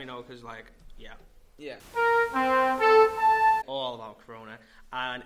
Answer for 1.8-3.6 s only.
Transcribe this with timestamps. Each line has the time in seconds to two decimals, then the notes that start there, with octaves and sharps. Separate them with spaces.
1.95 A#4
2.34 C4
2.79 A4
3.18 A5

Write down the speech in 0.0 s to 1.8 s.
me know because like yeah, Yeah.